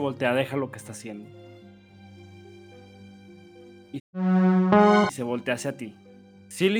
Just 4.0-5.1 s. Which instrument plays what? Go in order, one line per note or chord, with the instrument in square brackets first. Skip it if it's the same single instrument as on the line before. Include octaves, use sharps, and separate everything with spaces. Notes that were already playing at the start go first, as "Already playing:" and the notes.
[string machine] F#3
[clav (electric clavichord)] G#3 [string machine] F#5 C6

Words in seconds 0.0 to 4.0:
voltea, deja lo que está haciendo. Y